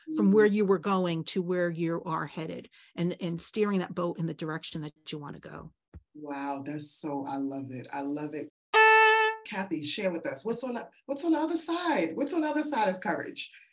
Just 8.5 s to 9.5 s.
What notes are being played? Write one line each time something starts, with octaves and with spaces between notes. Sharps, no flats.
A4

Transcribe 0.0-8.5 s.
from where mm-hmm. you were going to where you are headed, and and steering that boat in the direction that you want to go. Wow, that's so I love it. I love it.